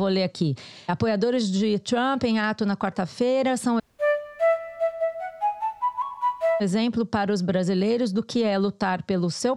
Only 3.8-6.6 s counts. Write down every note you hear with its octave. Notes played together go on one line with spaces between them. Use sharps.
D5
E5
E5
E5
F#5
G#5
A5
B5
B5
C#6
B5
E5